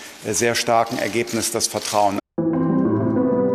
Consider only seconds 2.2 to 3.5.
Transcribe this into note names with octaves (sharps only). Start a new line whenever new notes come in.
E3
C4
G3
A2
C3
B3
G3